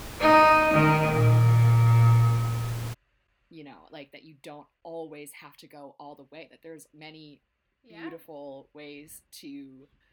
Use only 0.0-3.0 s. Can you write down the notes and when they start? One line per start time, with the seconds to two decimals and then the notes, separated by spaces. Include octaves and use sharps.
0.20 D#4
0.74 D#3
1.12 A#2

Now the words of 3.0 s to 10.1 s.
you know like that you don't always have to go all the way that there's many yeah. beautiful ways to